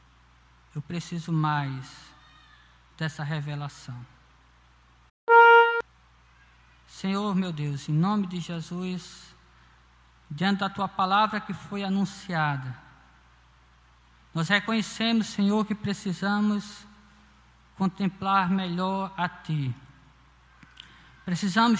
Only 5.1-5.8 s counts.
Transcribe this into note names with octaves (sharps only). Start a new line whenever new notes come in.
A#4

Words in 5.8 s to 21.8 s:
Senhor, meu Deus, em nome de Jesus, diante da tua palavra que foi anunciada, nós reconhecemos, Senhor, que precisamos contemplar melhor a Ti. Precisamos,